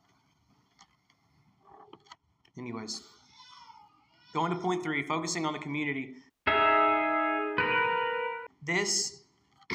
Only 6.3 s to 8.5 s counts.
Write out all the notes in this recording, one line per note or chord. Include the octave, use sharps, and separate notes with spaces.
D#4 G#4 E5
A#4 B4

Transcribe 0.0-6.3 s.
Anyways, going to point three, focusing on the community.